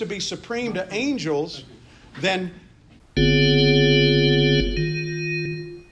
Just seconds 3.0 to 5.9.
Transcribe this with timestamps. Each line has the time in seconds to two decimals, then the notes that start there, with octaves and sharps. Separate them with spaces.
3.17 F#1 D3 B3 C4 F4 G#4
4.77 D#3 F4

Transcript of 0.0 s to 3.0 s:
to be supreme to angels, then